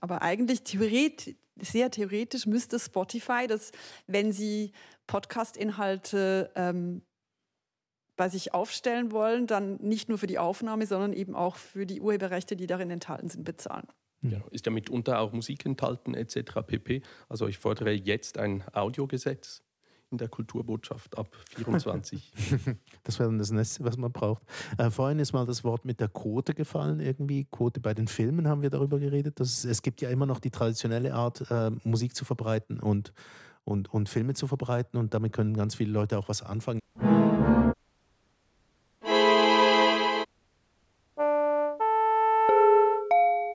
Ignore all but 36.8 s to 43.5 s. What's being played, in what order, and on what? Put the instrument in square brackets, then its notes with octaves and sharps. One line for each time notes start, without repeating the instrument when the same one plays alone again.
[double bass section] B2 D#3 E3 G#3 A3
D2 C3 A#3
[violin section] A3 E4 G#4 C5 B5
[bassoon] D4
A4
[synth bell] G#4
F5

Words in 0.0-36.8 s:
Aber eigentlich theoretisch, sehr theoretisch müsste Spotify, das, wenn sie Podcast-Inhalte ähm, bei sich aufstellen wollen, dann nicht nur für die Aufnahme, sondern eben auch für die Urheberrechte, die darin enthalten sind, bezahlen. Ja, ist ja mitunter auch Musik enthalten etc. pp. Also ich fordere jetzt ein Audiogesetz in der Kulturbotschaft ab 24. das wäre dann das Nächste, was man braucht. Äh, vorhin ist mal das Wort mit der Quote gefallen, irgendwie. Quote bei den Filmen haben wir darüber geredet. Dass es gibt ja immer noch die traditionelle Art, äh, Musik zu verbreiten und, und, und Filme zu verbreiten und damit können ganz viele Leute auch was anfangen.